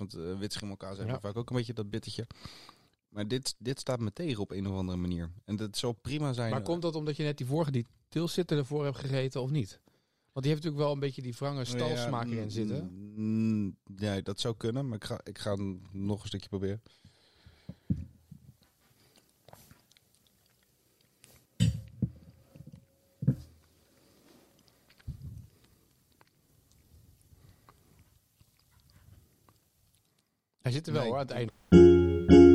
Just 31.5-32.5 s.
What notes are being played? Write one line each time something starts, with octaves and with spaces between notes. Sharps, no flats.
F2 F3 C#4 F4 G#4
F2 F3 C#4 F4 G#4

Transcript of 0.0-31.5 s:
Want uh, wit schimmelkaas heeft Ja. vaak ook een beetje dat bittertje. Maar dit, dit staat me tegen op een of andere manier. En dat zou prima zijn. Maar komt dat omdat je net die vorige, die tilsitter ervoor hebt gegeten of niet? Want die heeft natuurlijk wel een beetje die wrange stalsmaak Ja, erin zitten. mm, Ja, dat zou kunnen. Maar ik ga, ik ga nog een stukje proberen. Hij zit er wel Nee, hoor, aan het einde.